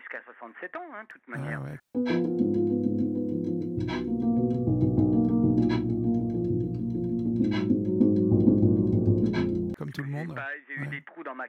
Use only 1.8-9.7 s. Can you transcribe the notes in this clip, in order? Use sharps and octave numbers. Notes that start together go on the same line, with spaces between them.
B3
F3
F4
G#2
F4
B3
G#2
G#2
B3
F3
F3
F3
B1
B2
A#3
A#3
B2
B2
B1
B1
B1
A#3
A#3
B1
A#2
A#2
A#2
A#3
A#2
F3
B1
F3
A#3
F3
A#3
A#2
G#2
F#3
G#2
F#3
G#2
F#3
A#1
G#2
A#1
F#3
A#1
A#1
G#3
F2
F3